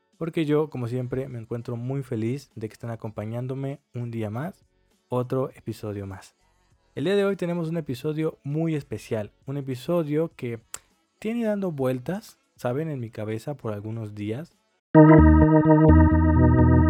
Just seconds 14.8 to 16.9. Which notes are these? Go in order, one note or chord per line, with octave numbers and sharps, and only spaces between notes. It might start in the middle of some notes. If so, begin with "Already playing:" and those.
D#3 D#4
E4
D#2 D#4
D#3
D#3
E2 D#4
E2
B2
E2